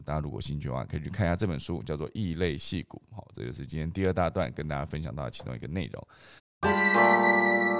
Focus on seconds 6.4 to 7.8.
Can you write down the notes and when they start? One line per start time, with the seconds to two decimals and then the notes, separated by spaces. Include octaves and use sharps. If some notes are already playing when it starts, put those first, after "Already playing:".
6.63 G3 G#3 F4 G4 A5 B5 B6
6.94 A#2 A3 D5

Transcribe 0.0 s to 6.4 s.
大家如果兴趣的话，可以去看一下这本书，叫做《异类戏骨》。好，这就是今天第二大段跟大家分享到的其中一个内容。